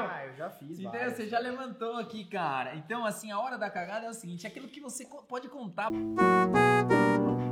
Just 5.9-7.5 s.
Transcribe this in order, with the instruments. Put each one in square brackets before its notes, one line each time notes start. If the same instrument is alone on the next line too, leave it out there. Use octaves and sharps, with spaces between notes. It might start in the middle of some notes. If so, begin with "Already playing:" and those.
Already playing: [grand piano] A2
[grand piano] F#3 A#3 [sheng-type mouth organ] F#4
[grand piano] B2 [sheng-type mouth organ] G#4
[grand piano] G3 A#3 D4 [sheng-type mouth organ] A#4
[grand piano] B2